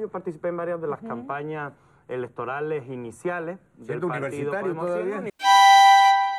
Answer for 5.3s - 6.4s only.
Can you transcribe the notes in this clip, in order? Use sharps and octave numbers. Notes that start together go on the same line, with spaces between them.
G5 B5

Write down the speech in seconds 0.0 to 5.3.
Yo participé en varias de las campañas electorales iniciales del partido universitario Podemos. todavía, Siendo sí.